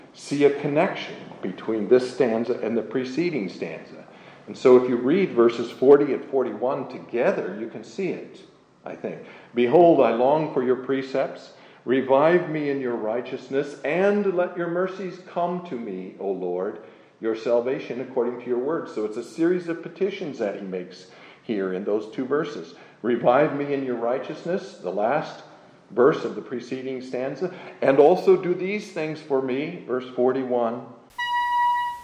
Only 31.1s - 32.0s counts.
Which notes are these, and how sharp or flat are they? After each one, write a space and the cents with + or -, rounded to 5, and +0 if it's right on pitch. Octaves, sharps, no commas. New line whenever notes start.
B5 -35